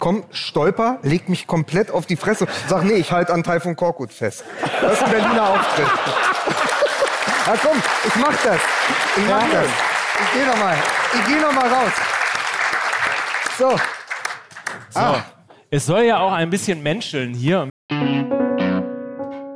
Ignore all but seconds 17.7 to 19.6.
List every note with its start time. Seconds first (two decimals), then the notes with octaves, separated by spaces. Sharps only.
17.91 D3
18.01 C#3 B3
18.31 C#4
18.40 B3
18.48 C#4
18.60 F#2
19.19 C#4